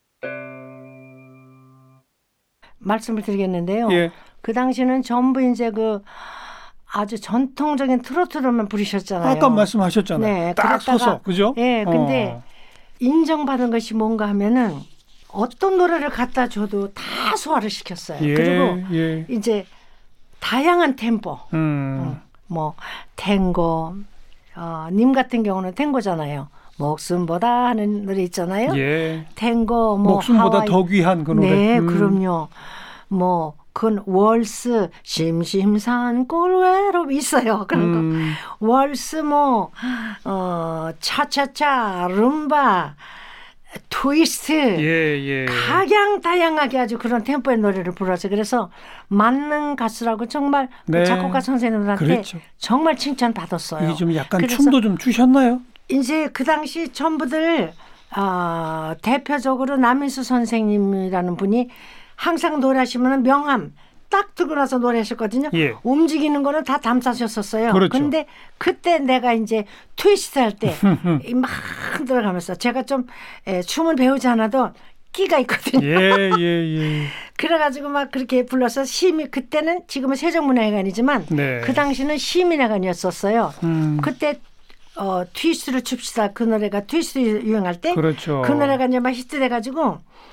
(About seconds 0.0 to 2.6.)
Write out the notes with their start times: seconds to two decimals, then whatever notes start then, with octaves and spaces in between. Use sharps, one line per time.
0.23 C3 C5 D5